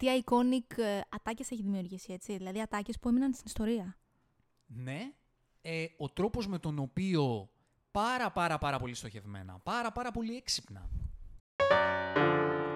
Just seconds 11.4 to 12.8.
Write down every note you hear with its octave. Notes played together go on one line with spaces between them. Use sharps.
C#5
F#2 D5
D3 F3